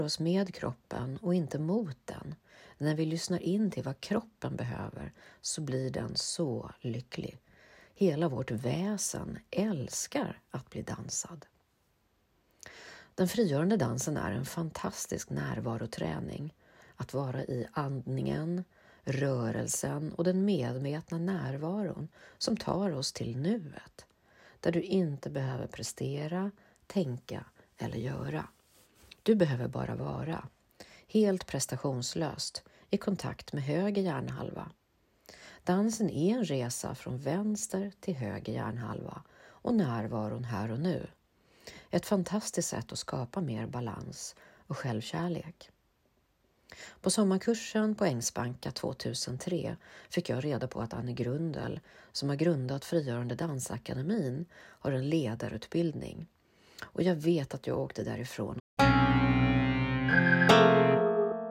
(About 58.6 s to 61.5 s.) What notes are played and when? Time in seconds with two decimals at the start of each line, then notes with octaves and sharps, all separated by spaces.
58.79 B1 C3 C#4
60.08 F3 G6 G#6
60.49 A3 A#3 G#4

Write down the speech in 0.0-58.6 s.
oss med kroppen och inte mot den, när vi lyssnar in till vad kroppen behöver, så blir den så lycklig. Hela vårt väsen älskar att bli dansad. Den frigörande dansen är en fantastisk närvaroträning. Att vara i andningen, rörelsen och den medvetna närvaron som tar oss till nuet. Där du inte behöver prestera, tänka eller göra. Du behöver bara vara. Helt prestationslöst i kontakt med höger hjärnhalva. Dansen är en resa från vänster till höger hjärnhalva och närvaron här och nu. Ett fantastiskt sätt att skapa mer balans och självkärlek. På sommarkursen på Ängsbanka 2003 fick jag reda på att Anne Grundel, som har grundat Frigörande dansakademin, har en ledarutbildning. Och jag vet att jag åkte därifrån